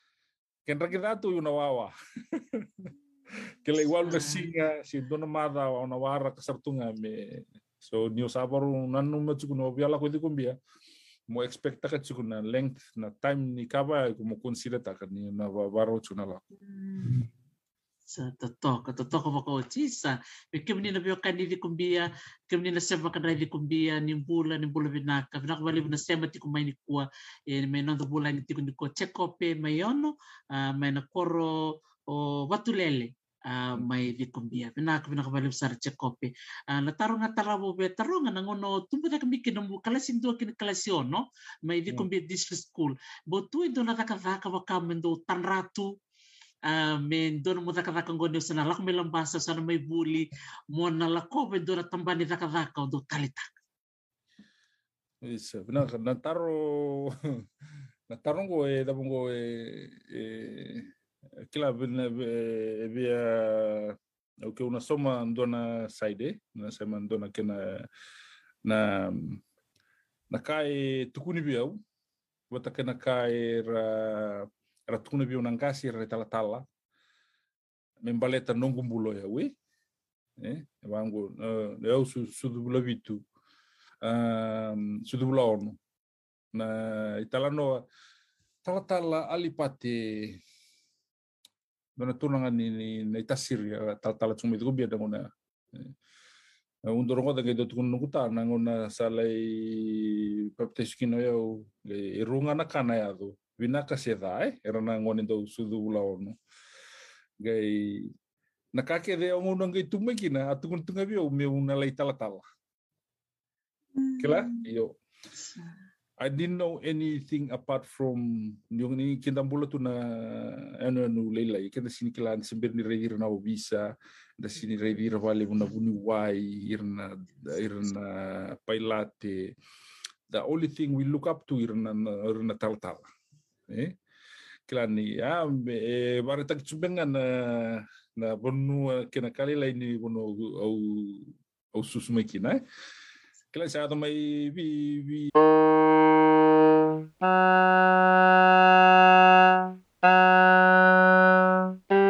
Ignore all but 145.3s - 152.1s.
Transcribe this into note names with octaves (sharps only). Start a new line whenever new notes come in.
D#3
F#3
F#3
G3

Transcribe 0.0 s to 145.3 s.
Ken raki da tu una wa wa. Ke le igual na singa si dona mada o na wara kasartunga me So niu sabaru nanu ma tsukuna o biala ko dikumbia mo expect taka tsukuna length na time ni kaba ko mo consider taka ni na baro tsuna la. Hmm. Sa toto, ka toto ko mo ko tisa. Me kemni na bio kani dikumbia, kemni na sema kana dikumbia ni e, bula ni bula binaka. Bina ko bali na sema tikumai ni kuwa e me no do bula ni tikundi ko chekope mayono, ah, ma na koro o watulele. Ah, may likumbia bina ko bina ko balim sar che ah, kopi la tarunga tarabo be tarunga nangono tumbuda kami kinum kalasin do kin kalasyon no? May likumbia district school. Bo tu do na ka ka ka mendo tanratu ah, men dona mo daka daka ngone sana lako me lambasa sana mai buli. Mo na lako be dona tambani daka daka do kalita isso na na taro na taro ngo e eh, da bongo e eh, eh, e kila vina via o ke una soma ndona saide na sema ndona kena na na kai tukuni biau wata kena kai ra ra tukuni biau na ngasi ra tala tala membaleta nongu mbulo ya we eh wangu eu su su bulo vitu um su bulo ono. Na italano tala tala alipate dona tunanga ni ni ni tasir ya tal tal tsumi tu bia dangona un dorongo da gedo tukun nukuta nangona salai paptes kino ya le runga na kana ya do vina ka se dai era na ngone do sudu ula ono gai na kake de ongo ngai tume kina atukun tunga bia me una lai tala tala kila yo I didn't know anything apart from yung ni kita bula tu na ano ano lelai kita sini kilan sembir ni reir na bisa da sini reir vale una buni wai irna irna pailate. The only thing we look up to irna irna tal tal eh? Kilan ni ah e bare tak na na bonu kena kali lain ni bonu au au susmekina eh Kailan sa may